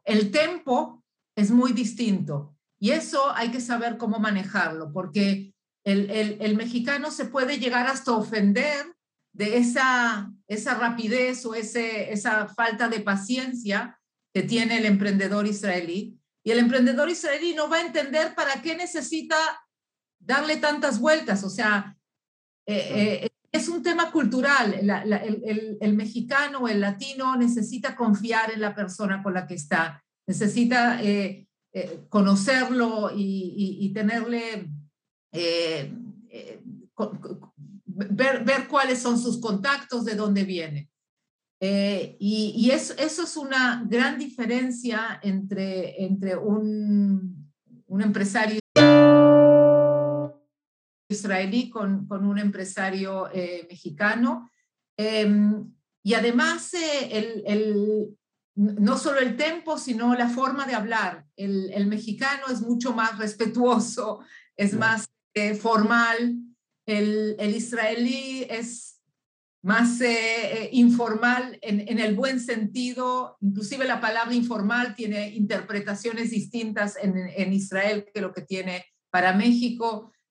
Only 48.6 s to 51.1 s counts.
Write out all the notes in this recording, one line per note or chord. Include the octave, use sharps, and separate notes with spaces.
C#3 D4 D5